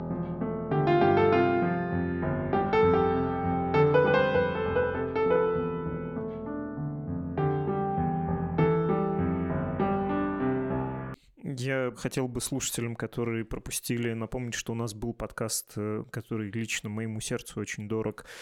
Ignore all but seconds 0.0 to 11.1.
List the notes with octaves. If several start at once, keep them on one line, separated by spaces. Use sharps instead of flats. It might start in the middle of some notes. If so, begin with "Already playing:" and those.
Already playing: E1
F3
A3
D3 G4
F4
G2 G4
A4
C3 F4
F3
F2
G1
G3 G4
A4
F2
G4
C3
F2
D3 A4
B4
G3 B4
C5
F2 B4
A4
F1
B4
C3 A4
A4
F3 B4
A4
E2
E1
A3
D4
D3
F2
D3 G4
G3
E2
F1
E3 A4
G3
F2
G1
G3
D4
C3
C2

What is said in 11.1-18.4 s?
Я хотел бы слушателям, которые пропустили, напомнить, что у нас был подкаст, э, который лично моему сердцу очень дорог,